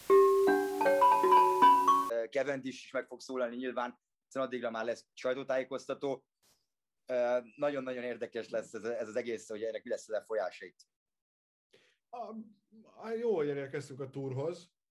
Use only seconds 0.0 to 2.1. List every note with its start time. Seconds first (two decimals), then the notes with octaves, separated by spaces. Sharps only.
0.10 G4
0.47 D4 F#5
0.81 A5
0.85 C#5 G5
1.01 B5
1.12 A5
1.23 F#4
1.32 B5
1.37 A5
1.62 C#4 B5
1.88 C#6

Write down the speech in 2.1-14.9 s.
Kevin is meg fog szólalni nyilván, hiszen addigra már lesz sajtótájékoztató, nagyon-nagyon érdekes lesz ez, ez az egész, hogy ennek mi lesz a lefolyásait. A, a, jó, hogy elérkeztünk a túrhoz,